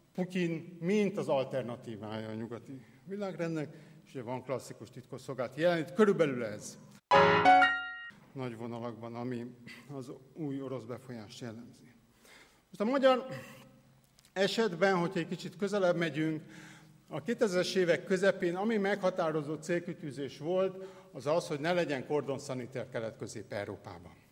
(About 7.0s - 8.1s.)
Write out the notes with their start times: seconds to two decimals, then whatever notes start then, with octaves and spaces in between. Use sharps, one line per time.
7.11 A1 F#2 G#4 C#5 G#5 B5
7.45 C#4 F#5
7.62 F6 A#6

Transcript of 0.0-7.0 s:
Putin mint az alternatívája a nyugati világrendnek, és van klasszikus titkosszolgált jelenít, körülbelül ez